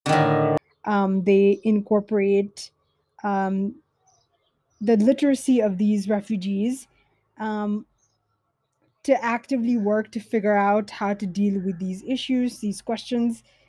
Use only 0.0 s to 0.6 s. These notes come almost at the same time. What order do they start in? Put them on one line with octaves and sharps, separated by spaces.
D3 D#3 A2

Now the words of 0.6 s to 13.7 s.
um, they incorporate um, the literacy of these refugees um, to actively work to figure out how to deal with these issues, these questions,